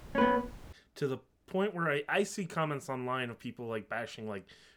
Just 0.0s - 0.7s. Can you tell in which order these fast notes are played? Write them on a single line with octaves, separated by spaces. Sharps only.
C#4 B4 B3